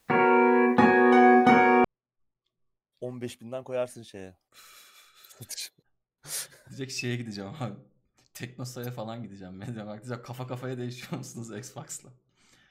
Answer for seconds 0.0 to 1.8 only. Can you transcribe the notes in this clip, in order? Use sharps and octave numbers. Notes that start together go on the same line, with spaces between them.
B3 F#4 A#4 C#5
B3 F#4 A#4 C#5 G#5
F#5
B3 F#4 A#4 C#5 F#5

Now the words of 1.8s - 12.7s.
15 binden koyarsın şeye. Direkt şeye gideceğim abi. Teknosa'ya falan gideceğim. Mediamarkt diyeceğim kafa kafaya değişiyor musunuz Xbox'la?